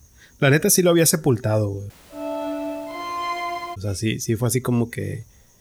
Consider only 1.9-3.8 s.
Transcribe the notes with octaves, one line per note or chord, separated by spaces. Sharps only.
D4 E5
F4 C6